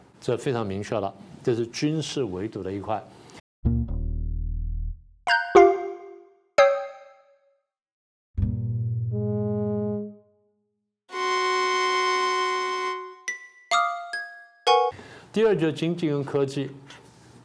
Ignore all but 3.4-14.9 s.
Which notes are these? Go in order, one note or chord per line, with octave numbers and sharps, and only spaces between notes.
C#2 A#2 A#3
D#1
F5 A#5 F#6 G6
F4 G4 F5
C#5 G5 D#6 E6 G6 C7
G2 A#2
G#3
F#4 C6
B6
F5 D6 D#6 F6
G#6
A#4 B4 F#5 G#5 C#6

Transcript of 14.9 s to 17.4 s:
第二就是经济跟科技。